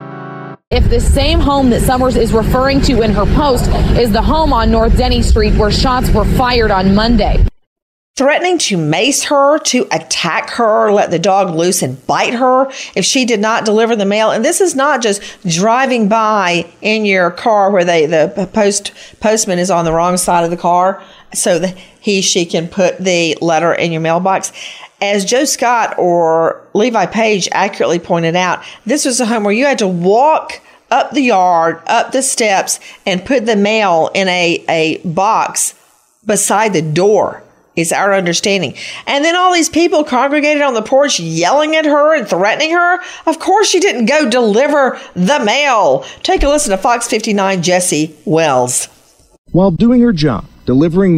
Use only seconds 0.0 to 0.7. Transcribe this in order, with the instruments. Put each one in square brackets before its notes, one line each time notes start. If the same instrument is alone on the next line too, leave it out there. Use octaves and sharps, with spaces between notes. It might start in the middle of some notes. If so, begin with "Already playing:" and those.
Already playing: [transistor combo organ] C#3 E3 G3
F#4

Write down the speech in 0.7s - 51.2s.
if the same home that Summers is referring to in her post is the home on North Denny Street where shots were fired on Monday threatening to mace her, to attack her, let the dog loose and bite her if she did not deliver the mail. And this is not just driving by in your car where they the post postman is on the wrong side of the car so that he she can put the letter in your mailbox. As Joe Scott or Levi Page accurately pointed out, this was a home where you had to walk up the yard, up the steps, and put the mail in a, a box beside the door is our understanding. And then all these people congregated on the porch yelling at her and threatening her. Of course, she didn't go deliver the mail. Take a listen to Fox 59 Jesse Wells. While doing her job, delivering